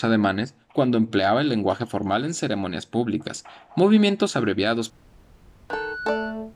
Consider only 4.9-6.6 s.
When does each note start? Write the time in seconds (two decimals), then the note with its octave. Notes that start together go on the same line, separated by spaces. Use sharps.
5.70 D#3 A4 F#6
6.06 A3 A4 D5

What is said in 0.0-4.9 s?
ademanes cuando empleaba el lenguaje formal en ceremonias públicas, movimientos abreviados